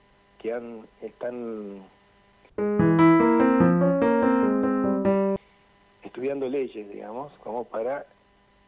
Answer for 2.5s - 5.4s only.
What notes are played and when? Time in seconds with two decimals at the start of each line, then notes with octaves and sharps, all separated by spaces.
2.58 G#3
2.79 E3
2.99 E4
3.20 A#3
3.40 C4
3.60 F3
3.81 C#4
4.02 A#3
4.22 C4
4.43 G#3
4.63 C4
4.84 G3
5.05 G3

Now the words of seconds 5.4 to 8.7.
estudiando leyes, digamos, como para